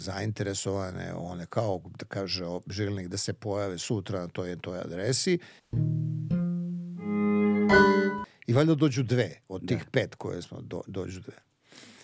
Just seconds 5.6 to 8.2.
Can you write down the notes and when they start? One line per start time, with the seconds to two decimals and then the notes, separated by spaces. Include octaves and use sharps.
5.73 A#2 D#3
6.31 F3
6.99 G#2 G#4
7.69 G3 D4 B5 F#6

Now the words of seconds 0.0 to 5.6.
zainteresovane, one kao da kaže željnik da se pojave sutra na toj, toj adresi